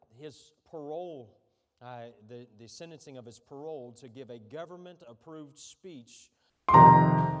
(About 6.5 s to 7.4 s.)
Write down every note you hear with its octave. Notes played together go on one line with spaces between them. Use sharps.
C6
F2 C3 D#3 A#5